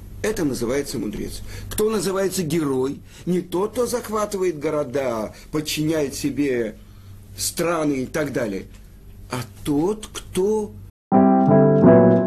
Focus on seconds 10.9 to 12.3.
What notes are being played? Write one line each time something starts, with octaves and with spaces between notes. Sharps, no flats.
G3 C4 E4 G4
D3 G3 C4 E4
A#2 F#3 B3 E4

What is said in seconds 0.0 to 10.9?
Это называется мудрец. Кто называется герой? Не тот, кто захватывает города, подчиняет себе страны и так далее, а тот, кто